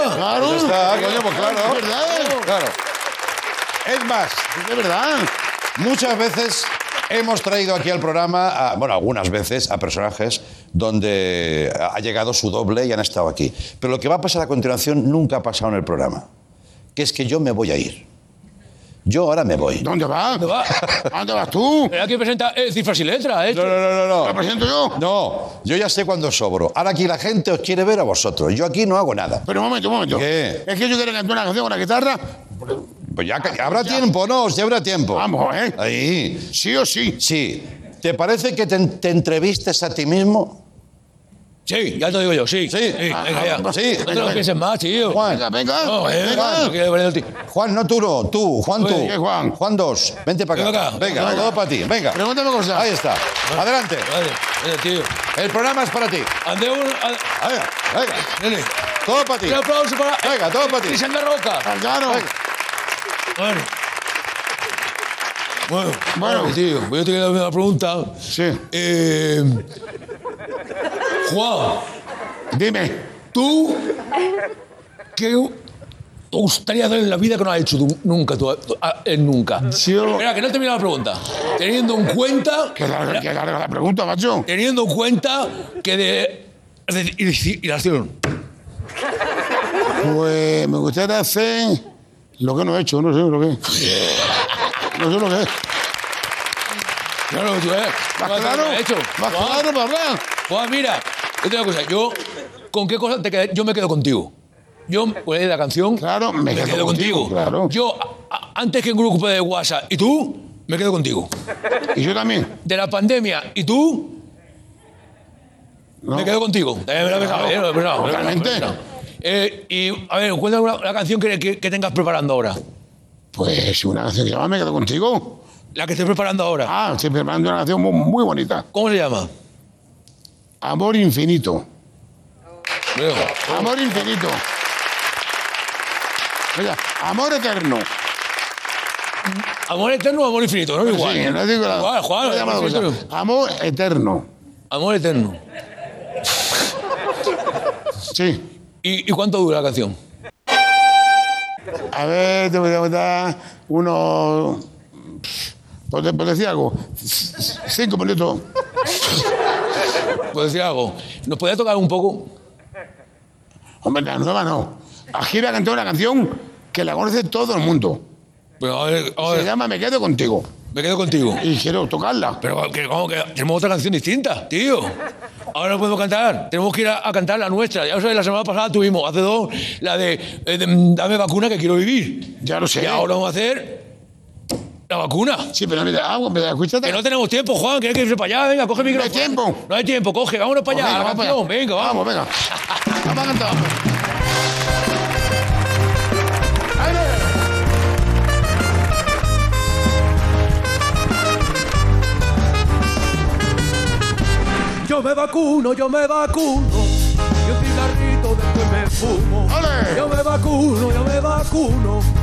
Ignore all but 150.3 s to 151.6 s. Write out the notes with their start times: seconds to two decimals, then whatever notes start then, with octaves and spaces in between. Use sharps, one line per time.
150.49 G5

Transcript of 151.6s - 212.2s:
A ver, te voy a dar unos. Pues te decía algo. Cinco minutos. ¿Puedo decir algo? ¿Nos podía tocar un poco? Hombre, la nueva no. Aquí voy a cantar una canción que la conoce todo el mundo. Pero a ver, a Se llama Me quedo contigo. me quedo contigo. Y quiero tocarla. Pero que, ¿cómo que tenemos otra canción distinta, tío. Ahora no podemos cantar. Tenemos que ir a, a cantar la nuestra. Ya sabes, la semana pasada tuvimos, hace dos, la de, eh, de, mm, Dame vacuna que quiero vivir. Ya lo sé. Y ahora vamos a hacer la vacuna. Sí, pero mira, ah, mira, escúchate. Que no tenemos tiempo, Juan, que hay que irse para allá. Venga, coge el No hay micrófono. tiempo. No hay tiempo, coge, vámonos para allá. venga, vamos. Venga. Vamos, venga. Vamos a cantar. Yo me vacuno, yo me vacuno. Y un cigarrito después me fumo. ¡Ole! Yo me vacuno, yo me vacuno.